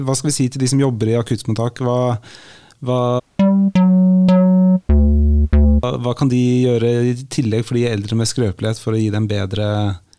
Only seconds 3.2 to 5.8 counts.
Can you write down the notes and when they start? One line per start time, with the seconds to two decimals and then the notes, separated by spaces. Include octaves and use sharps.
3.39 G3
3.75 F#3
4.28 F#3
4.89 D2
5.53 D2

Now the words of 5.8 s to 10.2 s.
hva, kan de gjøre i tillegg for de eldre med skrøpelighet, for å gi dem bedre